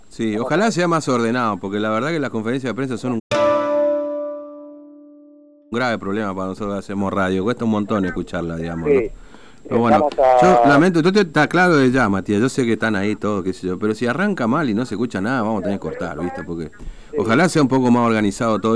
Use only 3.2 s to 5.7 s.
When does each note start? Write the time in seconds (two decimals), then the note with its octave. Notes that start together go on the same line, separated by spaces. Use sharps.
3.31 D4 E4